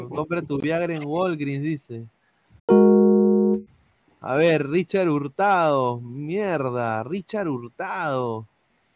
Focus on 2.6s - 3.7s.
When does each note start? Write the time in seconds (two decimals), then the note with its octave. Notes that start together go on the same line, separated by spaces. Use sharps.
2.69 G#3 F#4 A#4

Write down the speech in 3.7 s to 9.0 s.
A ver, Richard Hurtado. Mierda, Richard Hurtado.